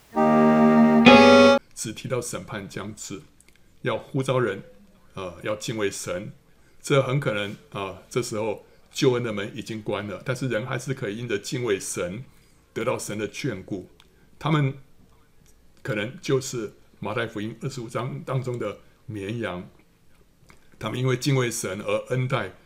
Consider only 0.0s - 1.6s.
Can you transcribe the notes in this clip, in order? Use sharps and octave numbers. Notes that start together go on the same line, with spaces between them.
D#2 A#3 D#4 G4
G2 B3 C#4 G#4 D5